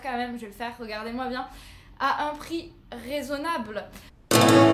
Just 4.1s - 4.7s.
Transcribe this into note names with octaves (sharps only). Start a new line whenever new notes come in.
A2 E3 A3
B3
C#4